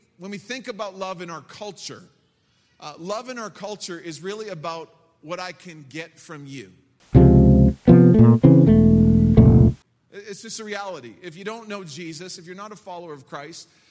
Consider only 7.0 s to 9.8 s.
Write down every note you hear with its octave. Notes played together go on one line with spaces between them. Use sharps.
C#2 C3 F3 G#3
C3 F3 B3
A#2 A3
C#3 E3 C4
E1 A3
F1 C#2 A#2 A3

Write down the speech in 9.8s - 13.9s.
It's just a reality. If you don't know Jesus, if you're not a follower of Christ,